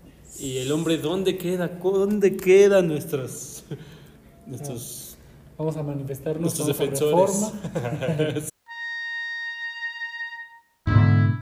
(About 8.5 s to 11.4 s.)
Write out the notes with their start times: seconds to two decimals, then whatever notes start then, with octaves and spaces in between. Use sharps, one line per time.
8.69 A#5
10.87 G#2 B2 D3 E4